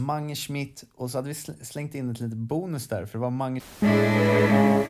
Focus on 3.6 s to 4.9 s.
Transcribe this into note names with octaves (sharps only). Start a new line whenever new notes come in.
A2 G#3 D4 E4
B4
C#3 G#3